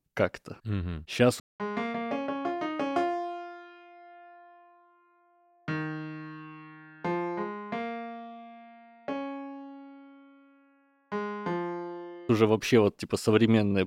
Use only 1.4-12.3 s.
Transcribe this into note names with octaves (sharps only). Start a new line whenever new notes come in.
G#3
A#3
A#3
C#4
C#4
F4
D#4
C#4
F4
D#3
F3
G#3
A#3
C#4
G#3
F3